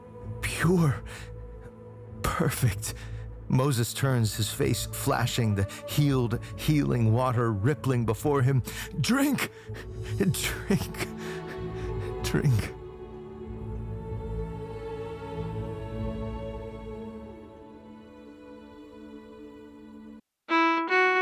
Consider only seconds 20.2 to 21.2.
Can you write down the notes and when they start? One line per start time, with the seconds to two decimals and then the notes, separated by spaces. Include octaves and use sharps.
20.49 E4
20.89 F#4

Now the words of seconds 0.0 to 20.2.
pure, perfect. Moses turns, his face flashing, the healed, healing water rippling before him. Drink! Drink! Drink!